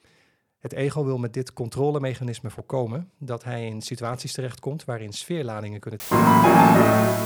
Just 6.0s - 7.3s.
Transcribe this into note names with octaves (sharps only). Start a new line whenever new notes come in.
A1 A2 F#3 A#3 C6
B5
A1 A2 F#3 A#3 G#5
A5
A2 F#3 A3 D#5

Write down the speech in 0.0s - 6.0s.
Het ego wil met dit controlemechanisme voorkomen dat hij in situaties terechtkomt waarin sfeerladingen kunnen